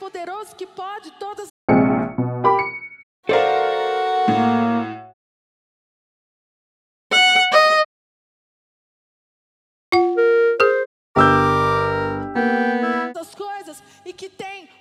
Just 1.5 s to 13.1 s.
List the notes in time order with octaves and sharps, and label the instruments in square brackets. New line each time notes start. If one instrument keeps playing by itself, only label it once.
[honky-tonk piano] A#1 C3 G#3 C4 C#7
B2
G4 A#4 B5 D6
C#7
[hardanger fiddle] F#4 F#5 [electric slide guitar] A4 D5 F5 [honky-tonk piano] A#4 C5
[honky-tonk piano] A2 [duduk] A#3
[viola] F#5
D#5
[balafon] F4 F#5
[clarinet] A#4
[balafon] G#4 A#4 [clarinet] C5
[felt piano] G1 [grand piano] G4 E6 G6 [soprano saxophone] A#4 [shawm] D6
[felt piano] A#3 [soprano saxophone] B3 [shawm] G5
[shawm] E4